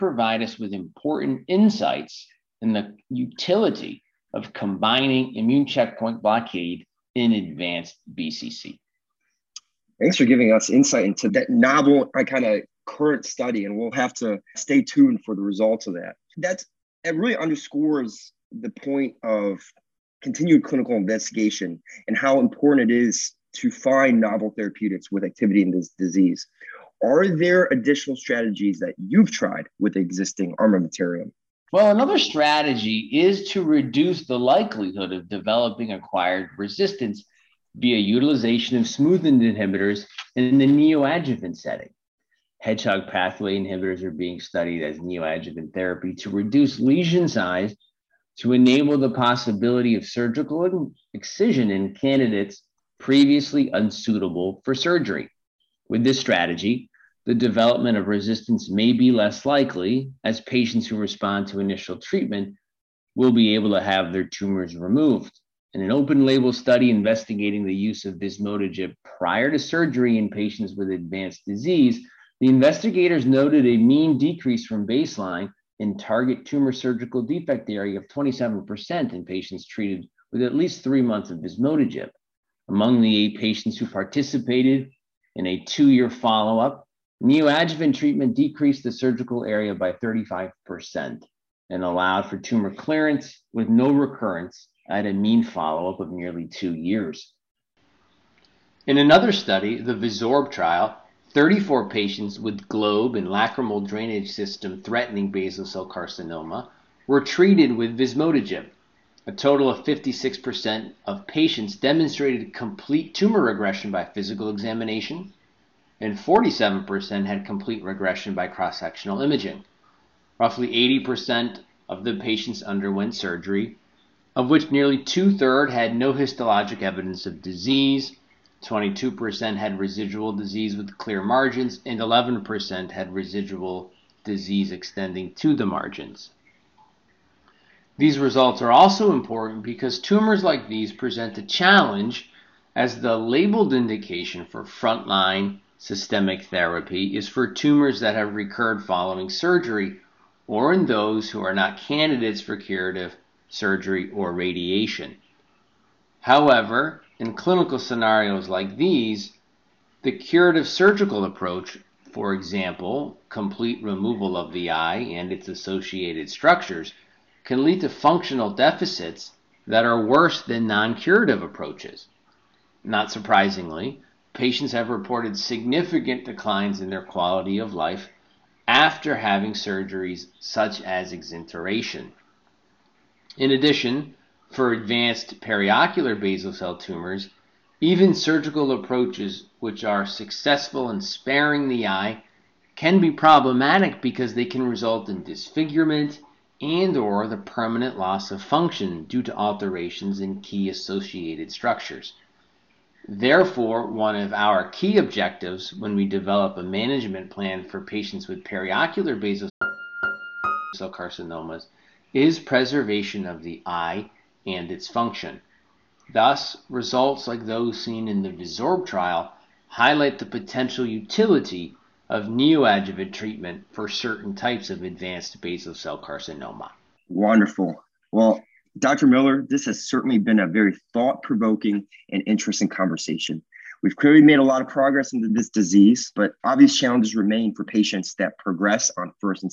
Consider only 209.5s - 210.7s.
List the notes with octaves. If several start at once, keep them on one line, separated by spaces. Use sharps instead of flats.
F6
F6
D#6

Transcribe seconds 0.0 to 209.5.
provide us with important insights in the utility of combining immune checkpoint blockade in advanced BCC. Thanks for giving us insight into that novel uh, kind of current study, and we'll have to stay tuned for the results of that. That's it really underscores the point of continued clinical investigation and how important it is to find novel therapeutics with activity in this disease. Are there additional strategies that you've tried with existing armamentarium? Well, another strategy is to reduce the likelihood of developing acquired resistance via utilization of smoothing inhibitors in the neoadjuvant setting. Hedgehog pathway inhibitors are being studied as neoadjuvant therapy to reduce lesion size to enable the possibility of surgical excision in candidates previously unsuitable for surgery. With this strategy, the development of resistance may be less likely as patients who respond to initial treatment will be able to have their tumors removed. In an open label study investigating the use of vismodegib prior to surgery in patients with advanced disease, the investigators noted a mean decrease from baseline in target tumor surgical defect area of 27% in patients treated with at least three months of vismodegib. Among the eight patients who participated in a two year follow up, Neoadjuvant treatment decreased the surgical area by 35% and allowed for tumor clearance with no recurrence at a mean follow up of nearly two years. In another study, the VISORB trial, 34 patients with globe and lacrimal drainage system threatening basal cell carcinoma were treated with vismodegib. A total of 56% of patients demonstrated complete tumor regression by physical examination and 47% had complete regression by cross sectional imaging. Roughly 80% of the patients underwent surgery, of which nearly two thirds had no histologic evidence of disease, 22% had residual disease with clear margins, and 11% had residual disease extending to the margins. These results are also important because tumors like these present a challenge as the labeled indication for frontline systemic therapy is for tumors that have recurred following surgery or in those who are not candidates for curative surgery or radiation. However, in clinical scenarios like these, the curative surgical approach, for example, complete removal of the eye and its associated structures, can lead to functional deficits that are worse than non curative approaches. Not surprisingly, patients have reported significant declines in their quality of life after having surgeries such as exenteration. In addition, for advanced periocular basal cell tumors, even surgical approaches which are successful in sparing the eye can be problematic because they can result in disfigurement and or the permanent loss of function due to alterations in key associated structures. Therefore, one of our key objectives when we develop a management plan for patients with periocular basal